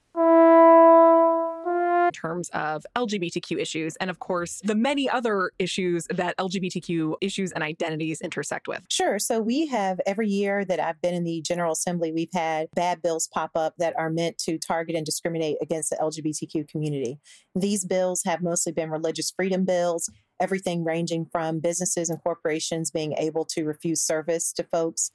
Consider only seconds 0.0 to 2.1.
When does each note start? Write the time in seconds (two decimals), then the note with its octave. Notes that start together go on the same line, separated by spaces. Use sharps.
0.17 E4
1.66 F4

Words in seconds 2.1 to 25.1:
terms of LGBTQ issues and, of course, the many other issues that LGBTQ issues and identities intersect with? Sure. So we have every year that I've been in the General Assembly, we've had bad bills pop up that are meant to target and discriminate against the LGBTQ community. These bills have mostly been religious freedom bills everything ranging from businesses and corporations being able to refuse service to folks.